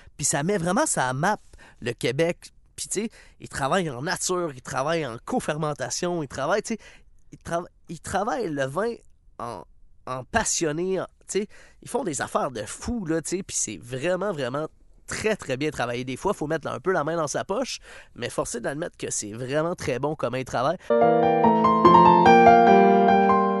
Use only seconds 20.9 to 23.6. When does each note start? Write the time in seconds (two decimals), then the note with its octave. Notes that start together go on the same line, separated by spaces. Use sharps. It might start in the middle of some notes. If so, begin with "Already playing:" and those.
Already playing: A#3 A#4 D5
21.01 E3 F5
21.23 G5
21.43 A3 A#5
21.64 C6
21.84 F3 C6
21.94 A#5
22.05 A5
22.26 A#3 G5
22.46 F5
22.67 G3 G5
23.08 G3 G5
23.29 C6